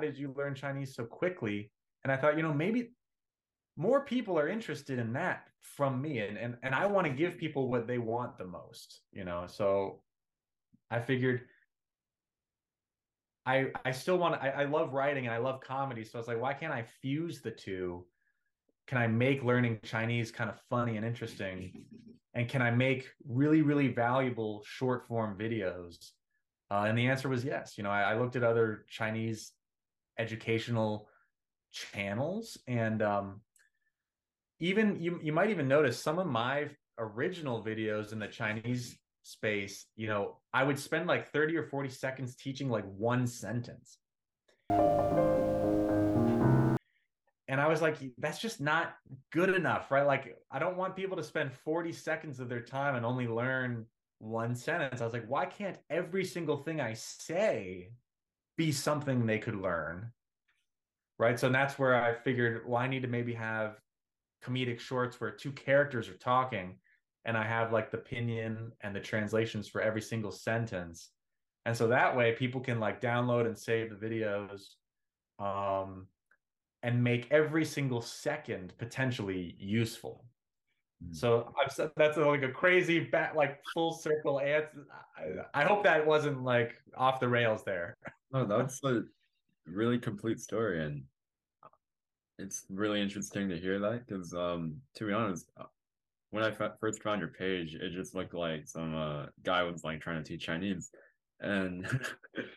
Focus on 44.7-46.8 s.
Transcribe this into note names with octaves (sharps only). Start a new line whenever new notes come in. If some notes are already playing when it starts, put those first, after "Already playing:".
Already playing: G#2 F5
D5
G#1
D5
G#1
C5
G#1
G#2
G#2
A#2
C2